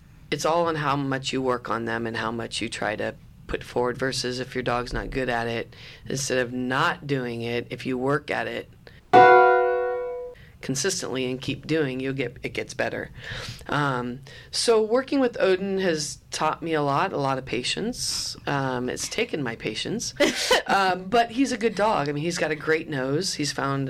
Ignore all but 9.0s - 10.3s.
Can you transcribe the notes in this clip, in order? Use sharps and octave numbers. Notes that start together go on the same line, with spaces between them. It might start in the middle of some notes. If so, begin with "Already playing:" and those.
F#4 B4 F5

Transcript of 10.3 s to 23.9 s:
consistently and keep doing you'll get it gets better um, so working with odin has taught me a lot a lot of patience um, it's taken my patience um, but he's a good dog i mean he's got a great nose he's found